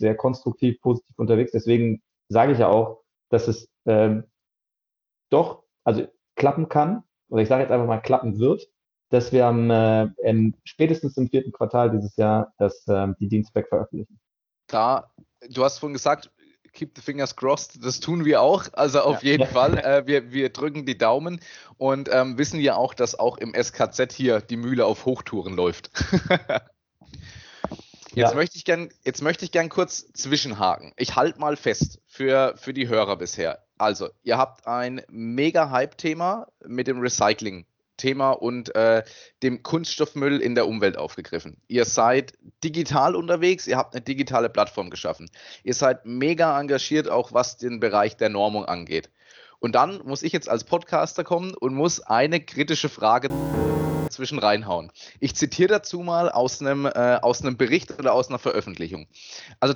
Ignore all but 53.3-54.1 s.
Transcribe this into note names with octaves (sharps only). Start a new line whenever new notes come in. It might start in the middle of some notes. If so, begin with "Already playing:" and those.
Already playing: C2 D#3 C#4 F4
F2 D#3 F#3 A3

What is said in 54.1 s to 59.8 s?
zwischen reinhauen. Ich zitiere dazu mal aus einem, äh, aus einem Bericht oder aus einer Veröffentlichung. Also